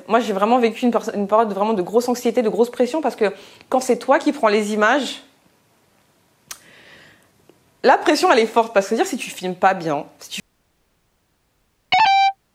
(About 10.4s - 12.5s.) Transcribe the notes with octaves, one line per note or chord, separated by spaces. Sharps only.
F#5
A5
G5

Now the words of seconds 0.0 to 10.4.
Moi, j'ai vraiment vécu une, une période de, vraiment de grosse anxiété, de grosse pression parce que quand c'est toi qui prends les images la pression, elle est forte parce que dire si tu filmes pas bien, si tu